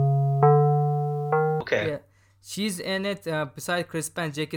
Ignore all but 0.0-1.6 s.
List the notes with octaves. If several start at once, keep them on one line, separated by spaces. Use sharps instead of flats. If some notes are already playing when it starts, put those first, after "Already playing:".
Already playing: C#3
D3
D#3